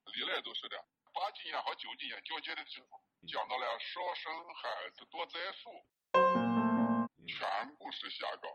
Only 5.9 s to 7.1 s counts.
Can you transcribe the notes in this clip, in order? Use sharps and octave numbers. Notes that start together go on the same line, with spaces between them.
F#3 C5
A#2
A3
A#2